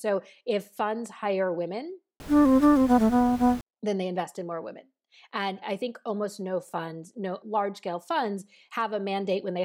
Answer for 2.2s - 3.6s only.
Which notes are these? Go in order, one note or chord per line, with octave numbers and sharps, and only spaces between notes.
D4
C4
D4
C4
B3
A3
B3
B3